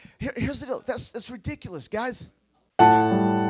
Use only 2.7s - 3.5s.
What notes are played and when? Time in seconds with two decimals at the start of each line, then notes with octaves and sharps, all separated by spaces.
2.79 A2 F#5 A5
3.11 G3